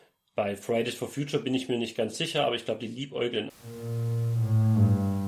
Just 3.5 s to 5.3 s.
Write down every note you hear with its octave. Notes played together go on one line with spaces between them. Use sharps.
A#2
A2
G2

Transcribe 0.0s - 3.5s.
Bei Fridays for Future bin ich mir nicht ganz sicher, aber ich glaube, die liebäugeln